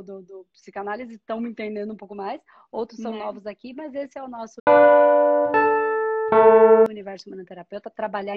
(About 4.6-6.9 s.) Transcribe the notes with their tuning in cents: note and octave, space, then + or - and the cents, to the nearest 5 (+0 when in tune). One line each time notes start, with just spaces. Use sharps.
D4 +0 B4 +0 F5 +20
A4 +0 A5 +0
A3 -5 A4 +40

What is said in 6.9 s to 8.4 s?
universo humanoterapeuta, trabalhar